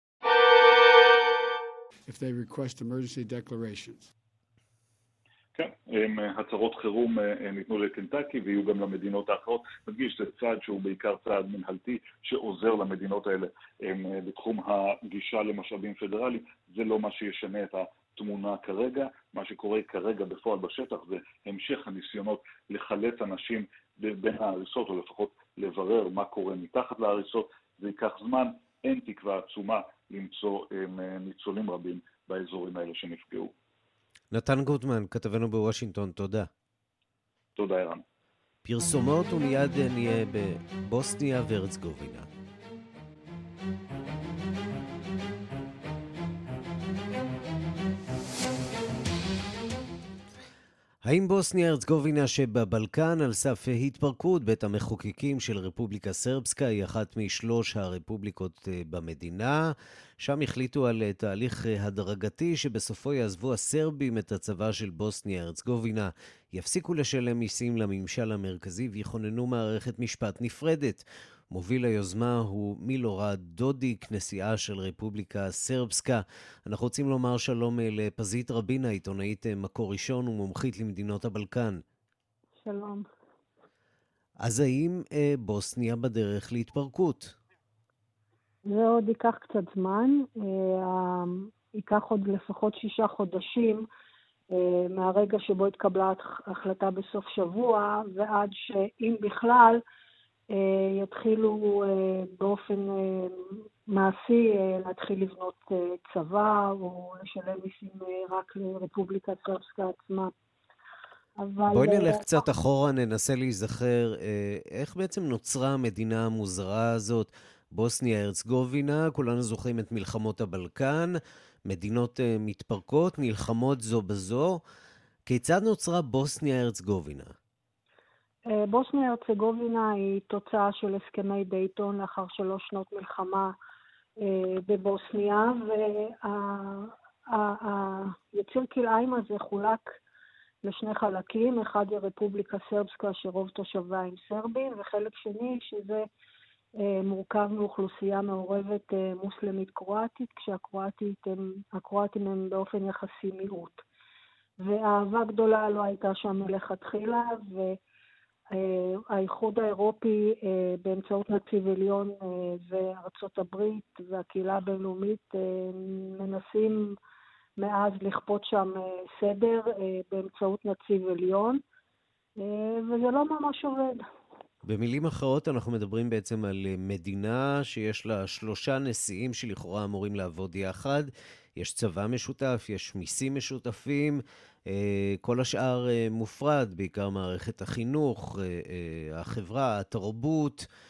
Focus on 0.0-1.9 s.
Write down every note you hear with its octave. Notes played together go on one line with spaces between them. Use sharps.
A#4 B4 F#5 A5 D6 G6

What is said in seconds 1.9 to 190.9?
if they request emergency declarations. כן, הצהרות חירום ניתנו לקנטקי ויהיו גם למדינות האחרות. נדגיש, זה צעד שהוא בעיקר צעד מנהלתי שעוזר למדינות האלה בתחום הגישה למשאבים פדרליים. זה לא מה שישנה את התמונה כרגע. מה שקורה כרגע בפועל בשטח זה המשך הניסיונות לחלץ אנשים בין ההריסות, או לפחות לברר מה קורה מתחת להריסות. זה ייקח זמן, אין תקווה עצומה למצוא ניצולים רבים באזורים האלה שנפגעו. נתן גוטמן, כתבנו בוושינגטון, תודה. תודה, ערן. פרסומות ומיד נהיה בבוסניה וארצגובינה. האם בוסניה ארצגובינה שבבלקן על סף התפרקות בית המחוקקים של רפובליקה סרבסקה היא אחת משלוש הרפובליקות במדינה? שם החליטו על תהליך הדרגתי שבסופו יעזבו הסרבים את הצבא של בוסניה ארצגובינה, יפסיקו לשלם מיסים לממשל המרכזי ויכוננו מערכת משפט נפרדת. מוביל היוזמה הוא מילורד דודיק, נשיאה של רפובליקה סרבסקה. אנחנו רוצים לומר שלום לפזית רבינה, עיתונאית מקור ראשון ומומחית למדינות הבלקן. שלום. אז האם אה, בוסניה בדרך להתפרקות? זה עוד ייקח קצת זמן. אה, ייקח עוד לפחות שישה חודשים אה, מהרגע שבו התקבלה החלטה בסוף שבוע, ועד שאם בכלל, יתחילו באופן מעשי להתחיל לבנות צבא או לשלם מיסים רק לרפובליקת סרבסקה עצמה. אבל... בואי נלך קצת אחורה, ננסה להיזכר איך בעצם נוצרה המדינה המוזרה הזאת, בוסניה ארצגובינה, כולנו זוכרים את מלחמות הבלקן, מדינות מתפרקות, נלחמות זו בזו. כיצד נוצרה בוסניה ארצגובינה? בוסניה הרצגובינה היא תוצאה של הסכמי דייטון לאחר שלוש שנות מלחמה בבוסניה, והיציר כלאיים הזה חולק לשני חלקים, אחד זה רפובליקה סרבסקה שרוב תושביה הם סרבים, וחלק שני שזה מורכב מאוכלוסייה מעורבת מוסלמית קרואטית, כשהקרואטים הם באופן יחסי מיעוט. ואהבה גדולה לא הייתה שם מלכתחילה, ו... האיחוד האירופי באמצעות נציב עליון וארצות הברית והקהילה הבינלאומית מנסים מאז לכפות שם סדר באמצעות נציב עליון, וזה לא ממש עובד. במילים אחרות, אנחנו מדברים בעצם על מדינה שיש לה שלושה נשיאים שלכאורה אמורים לעבוד יחד. יש צבא משותף, יש מיסים משותפים, כל השאר מופרד, בעיקר מערכת החינוך, החברה, התרבות.